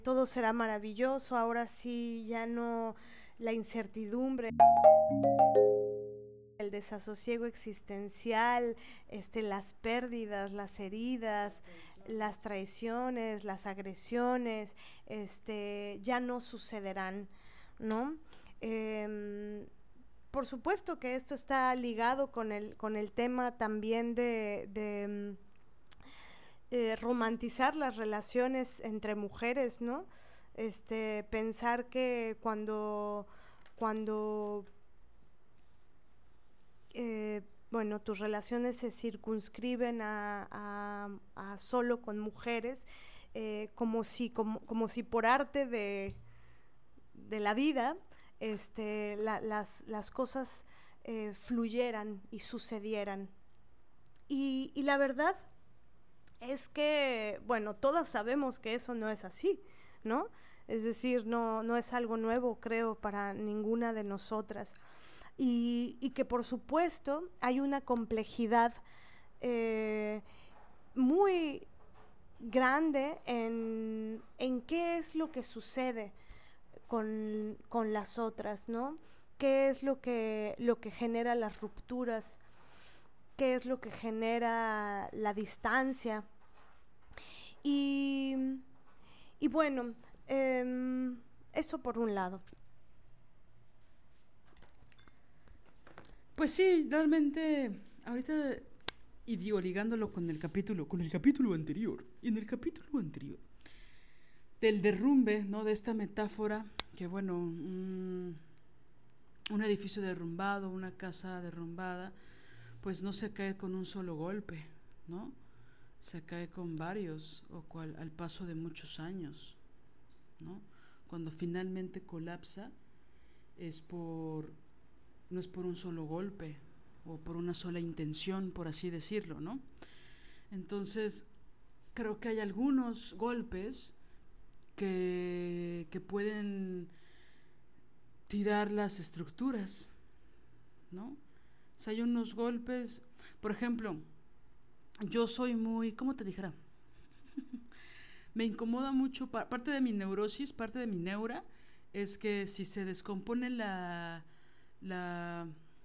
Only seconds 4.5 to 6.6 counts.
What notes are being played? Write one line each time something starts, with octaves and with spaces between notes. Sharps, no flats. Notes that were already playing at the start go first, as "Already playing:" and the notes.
Already playing: D#2 D#3 A#3 C#4
F5 G#5
G#5
D#5 G5
A#2 G#3 C#4
C#5 F5
D#5 G5
G#4 C5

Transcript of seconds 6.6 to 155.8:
el desasosiego existencial, este, las pérdidas, las heridas, las traiciones, las agresiones, este, ya no sucederán, ¿no? Em, por supuesto que esto está ligado con el, con el tema también de, eh, romantizar las relaciones entre mujeres, ¿no? Este, pensar que cuando, cuando eh, bueno, tus relaciones se circunscriben a, solo con mujeres, eh, como, si, como, como, si por arte de, de la vida este, las, las, cosas eh, fluyeran y sucedieran. Y, y, la verdad es que, bueno, todas sabemos que eso no es así, ¿no? Es decir, no, no es algo nuevo, creo, para ninguna de nosotras y, que por supuesto hay una complejidad eh, muy grande en, qué es lo que sucede con, las otras, ¿no? ¿Qué es lo que, lo que genera las rupturas? ¿Qué es lo que genera la distancia? Y, bueno, em, eso por un lado. Pues sí, realmente, ahorita, y digo, ligándolo con el capítulo, con el capítulo anterior, y en el capítulo anterior, del derrumbe, ¿no? De esta metáfora, que bueno, un edificio derrumbado, una casa derrumbada, pues no se cae con un solo golpe, ¿no? Se cae con varios, o cual, al paso de muchos años, ¿no? Cuando finalmente colapsa, es por no es por un solo golpe o por una sola intención, por así decirlo, ¿no? Entonces, creo que hay algunos golpes que, que pueden tirar las estructuras, ¿no? O sea, hay unos golpes, por ejemplo, yo soy muy, ¿cómo te dijera? Me incomoda mucho, parte de mi neurosis, parte de mi neura, es que si se descompone la, la,